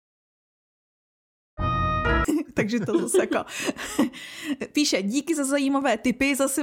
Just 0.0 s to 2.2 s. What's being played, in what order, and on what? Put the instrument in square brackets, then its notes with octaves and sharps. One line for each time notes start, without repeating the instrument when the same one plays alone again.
[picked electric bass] F#1 F2 B2 [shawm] D#5
[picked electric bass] B1 A2 D3 [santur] E4 A#4 [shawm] E5